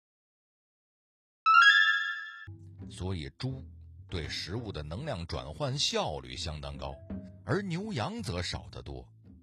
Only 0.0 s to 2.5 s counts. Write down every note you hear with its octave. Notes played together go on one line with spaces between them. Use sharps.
E6
F6
G#6
A6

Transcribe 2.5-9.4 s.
所以猪对食物的能量转换效率相当高，而牛羊则少得多。